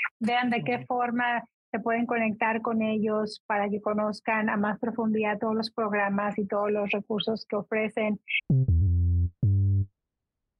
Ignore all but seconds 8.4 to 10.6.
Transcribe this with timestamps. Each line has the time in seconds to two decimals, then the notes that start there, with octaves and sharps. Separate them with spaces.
8.50 C3
8.68 E2
8.81 G2
8.87 F2
9.43 G2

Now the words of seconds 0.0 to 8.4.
vean de qué forma se pueden conectar con ellos para que conozcan a más profundidad todos los programas y todos los recursos que ofrecen